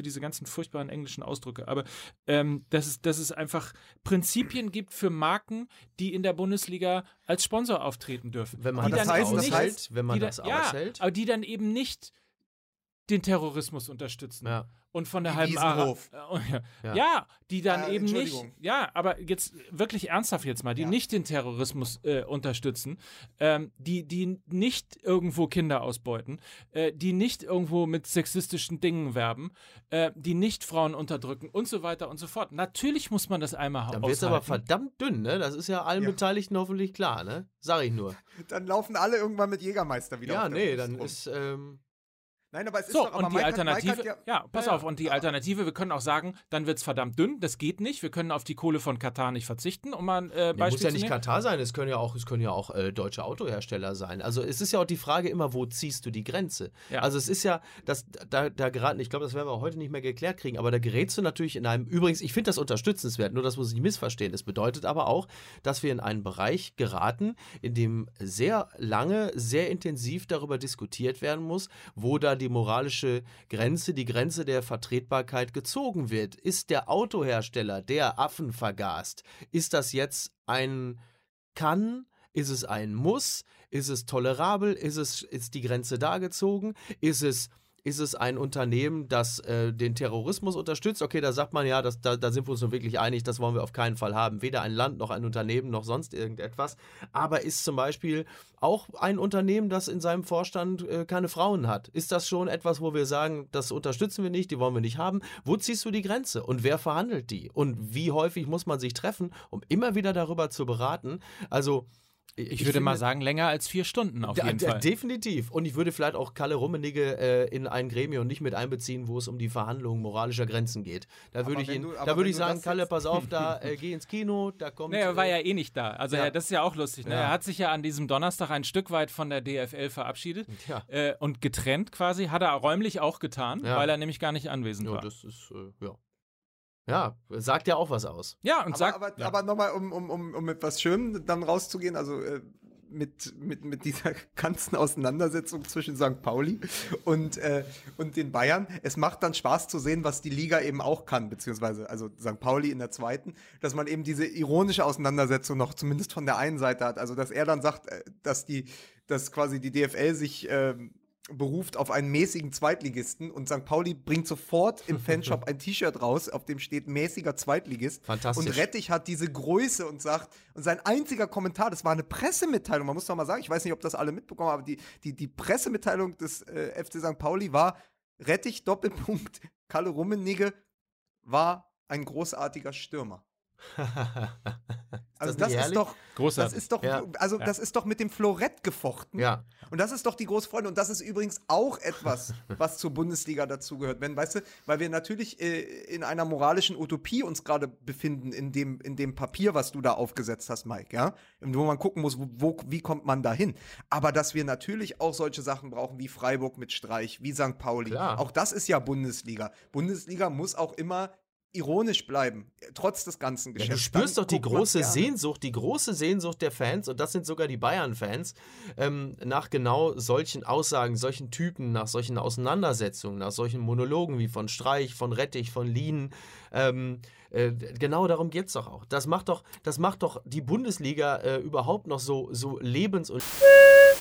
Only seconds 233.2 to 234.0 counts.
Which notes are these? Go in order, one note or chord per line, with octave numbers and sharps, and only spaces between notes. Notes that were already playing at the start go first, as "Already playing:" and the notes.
C#5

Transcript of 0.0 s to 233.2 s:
diese ganzen furchtbaren englischen Ausdrücke, aber ähm, dass, es, dass es einfach Prinzipien gibt für Marken, die in der Bundesliga als Sponsor auftreten dürfen. Wenn man das eben aushält, nicht- wenn man das aushält. Aber die dann eben nicht den Terrorismus unterstützen Ja. und von der halben. Ara- äh, ja. Ja. ja, die dann Äh, eben nicht, Entschuldigung. ja, aber jetzt wirklich ernsthaft jetzt mal, die Ja. nicht den Terrorismus äh, unterstützen, ähm, die die nicht irgendwo Kinder ausbeuten, äh, die nicht irgendwo mit sexistischen Dingen werben, äh, die nicht Frauen unterdrücken und so weiter und so fort. Natürlich muss man das einmal Dann wird es aber verdammt dünn, ne? Das ist ja allen Ja. Beteiligten hoffentlich klar, ne? Sag ich nur. Dann laufen alle irgendwann mit Jägermeister wieder Ja, nee, Brust dann rum. ist, ähm, Nein, aber es ist So, doch, aber und die Mike Alternative, hat ja, ja, pass Ja, auf, und die Alternative, wir können auch sagen, dann wird's verdammt dünn, das geht nicht, wir können auf die Kohle von Katar nicht verzichten, um mal ein äh, Nee, Beispiel muss ja nicht. Katar sein, es können ja auch, es können ja auch äh, deutsche Autohersteller sein. Also es ist ja auch die Frage immer, wo ziehst du die Grenze? Ja. Also es ist ja, das, da, da geraten, ich glaube, das werden wir heute nicht mehr geklärt kriegen, aber da gerätst du natürlich in einem, übrigens, ich finde das unterstützenswert, nur das muss ich nicht missverstehen. Es bedeutet aber auch, dass wir in einen Bereich geraten, in dem sehr lange, sehr intensiv darüber diskutiert werden muss, wo da die moralische Grenze, die Grenze der Vertretbarkeit gezogen wird. Ist der Autohersteller, der Affen vergast, ist das jetzt ein kann? Ist es ein Muss? Ist es tolerabel? Ist es ist die Grenze da gezogen? Ist es ist es ein Unternehmen, das äh, den Terrorismus unterstützt? Okay, da sagt man ja, das, da, da sind wir uns nur wirklich einig, das wollen wir auf keinen Fall haben. Weder ein Land noch ein Unternehmen noch sonst irgendetwas. Aber ist zum Beispiel auch ein Unternehmen, das in seinem Vorstand äh, keine Frauen hat? Ist das schon etwas, wo wir sagen, das unterstützen wir nicht, die wollen wir nicht haben? Wo ziehst du die Grenze? Und wer verhandelt die? Und wie häufig muss man sich treffen, um immer wieder darüber zu beraten? Also Ich würde mal sagen, länger als vier Stunden auf jeden Fall. Definitiv. Und ich würde vielleicht auch Kalle Rummenigge äh, in ein Gremium nicht mit einbeziehen, wo es um die Verhandlung moralischer Grenzen geht. Da würde ich, ihn, du- da würde ich sagen, Kalle, pass auf, da äh, geh ins Kino, da kommt. Nee, er war äh, ja eh nicht da. Also ja. ja. das ist ja auch lustig. Ne? Ja. Er hat sich ja an diesem Donnerstag ein Stück weit von der DFL verabschiedet Ja. äh, und getrennt quasi. Hat er räumlich auch getan, Ja. weil er nämlich gar nicht anwesend Ja, war. das ist, äh, ja. Ja, sagt ja auch was aus. Ja, und aber, sagt, aber, ja. aber nochmal, um, um, um, um mit was Schönem dann rauszugehen, also äh, mit, mit, mit dieser ganzen Auseinandersetzung zwischen St. Pauli und, äh, und den Bayern. Es macht dann Spaß zu sehen, was die Liga eben auch kann, beziehungsweise also St. Pauli in der zweiten, dass man eben diese ironische Auseinandersetzung noch zumindest von der einen Seite hat. Also dass er dann sagt, äh, dass die, dass quasi die DFL sich ähm, beruft auf einen mäßigen Zweitligisten und St. Pauli bringt sofort im Fanshop ein T-Shirt raus, auf dem steht mäßiger Zweitligist. Fantastisch. Und Rettich hat diese Größe und sagt, und sein einziger Kommentar, das war eine Pressemitteilung, man muss doch mal sagen, ich weiß nicht, ob das alle mitbekommen haben, aber die, die, die Pressemitteilung des äh, FC St. Pauli war, Rettich, Doppelpunkt, Kalle Rummenigge war ein großartiger Stürmer. Also nicht das ist doch, Großartig. das ist doch, Ja. also das ist doch mit dem Florett gefochten. Ja. Und das ist doch die große Freude. Und das ist übrigens auch etwas, was zur Bundesliga dazugehört. Wenn, weißt du, weil wir natürlich äh, in einer moralischen Utopie uns gerade befinden, in dem, in dem Papier, was du da aufgesetzt hast, Mike, ja. Wo man gucken muss, wo, wo, wie kommt man da hin. Aber dass wir natürlich auch solche Sachen brauchen, wie Freiburg mit Streich, wie St. Pauli. Klar. Auch das ist ja Bundesliga. Bundesliga muss auch immer ironisch bleiben, trotz des ganzen Ja, Geschäfts. du spürst dann doch die große. Sehnsucht, die große Sehnsucht der Fans, und das sind sogar die Bayern-Fans, ähm, nach genau solchen Aussagen, solchen Typen, nach solchen Auseinandersetzungen, nach solchen Monologen wie von Streich, von Rettich, von Lien. Ähm, äh, genau darum geht's doch auch. Das macht doch, das macht doch die Bundesliga äh, überhaupt noch so, so lebens- und